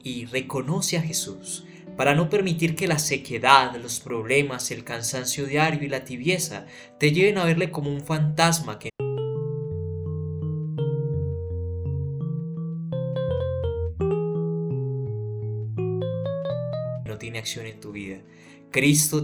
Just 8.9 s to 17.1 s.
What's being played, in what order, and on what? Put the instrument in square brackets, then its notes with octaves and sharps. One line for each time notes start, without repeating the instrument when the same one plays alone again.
[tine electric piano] C3 G#4
A4
D#3
F#2
D#3
D#3
C#3 A#4
F2
F2
C#3
E3
E3
C3 C5
C5
F2 B4
C5
E2 A#4
E3 G4
G#4
E3
C3
A2
A2
E3 F#4
C5
E3
C#5
C#5
B2 D5
D#5
B2